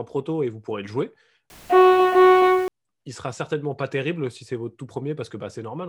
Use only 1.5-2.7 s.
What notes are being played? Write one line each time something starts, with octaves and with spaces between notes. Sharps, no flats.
F#4
F#4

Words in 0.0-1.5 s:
un proto et vous pourrez le jouer.